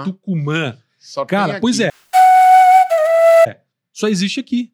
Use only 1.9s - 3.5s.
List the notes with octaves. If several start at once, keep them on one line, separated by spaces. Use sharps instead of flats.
F#5
E5
D#5
E5